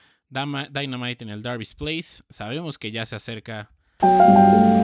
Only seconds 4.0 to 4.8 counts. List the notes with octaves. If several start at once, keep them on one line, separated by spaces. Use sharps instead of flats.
F#3 G5
F5
G2
G5
A3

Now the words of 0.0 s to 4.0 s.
Dynamite en el Darby's Place. Sabemos que ya se acerca